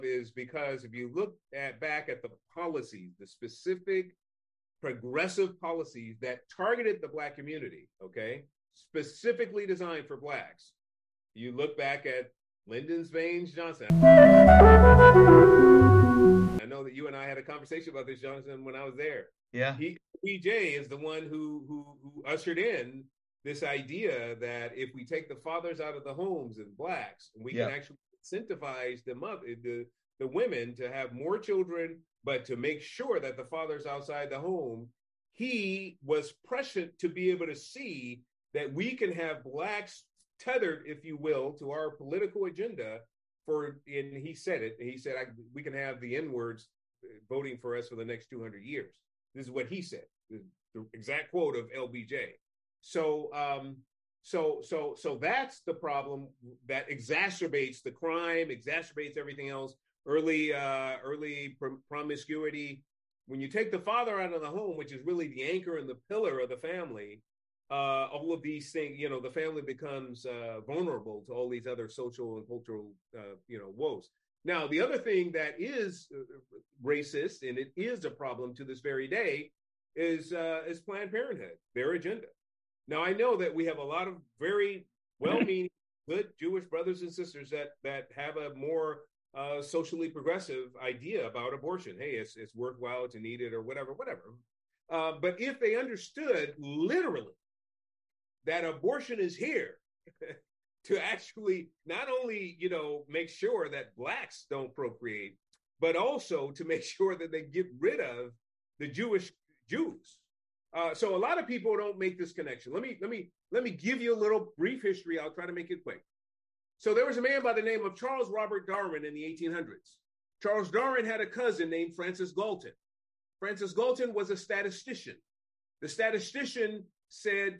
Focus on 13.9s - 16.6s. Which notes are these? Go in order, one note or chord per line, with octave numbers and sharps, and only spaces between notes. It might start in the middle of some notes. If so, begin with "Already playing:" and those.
Already playing: E3
C4 E5
D5
G3 E5
D2 F#5
G4
A4
F#3
B4
C3
B4
F#4 B4
E4
F#4 G4
C4
G2
B3
F#3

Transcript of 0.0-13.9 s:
is because if you look at back at the policies, the specific progressive policies that targeted the black community, okay, specifically designed for blacks. You look back at Lyndon's Baines Johnson.